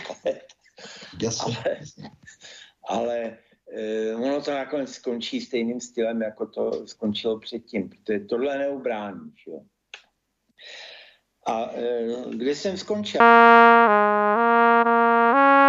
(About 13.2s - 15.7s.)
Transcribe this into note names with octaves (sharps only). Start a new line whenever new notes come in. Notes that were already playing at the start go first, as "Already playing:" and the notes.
Already playing: A#3
G#3
A#3
A#3
C#4